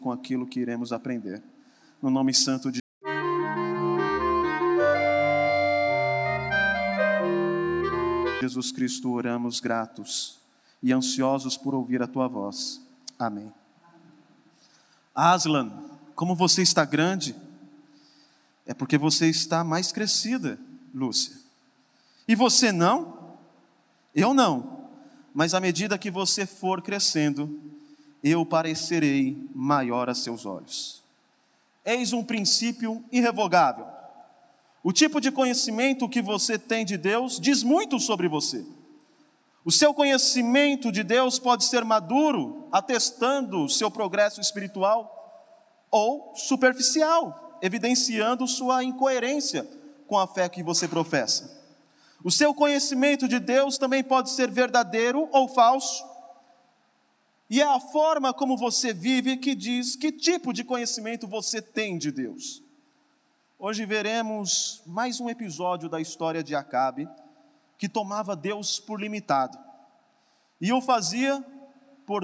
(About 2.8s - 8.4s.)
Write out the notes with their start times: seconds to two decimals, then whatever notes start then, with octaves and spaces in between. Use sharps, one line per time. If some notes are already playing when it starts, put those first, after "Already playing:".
3.04 D3 D#4 G4
3.22 F4
3.39 G#3 D#4
3.56 F4
3.74 D3 F4
3.97 D#4 G4
4.09 D2
4.20 F4
4.43 D3 D#4
4.61 F4
4.78 G2 B4 D5
4.95 D5 F5
5.12 D3
5.48 G2
5.82 C3
6.17 D2
6.25 D#5
6.39 F5
6.51 G3 D#5 G5
6.75 D5 F5
6.86 G3 D5
6.98 C5 D#5
7.21 D#3 F4
7.55 D#2
7.83 G4
7.90 B2 F4
8.25 G4 B4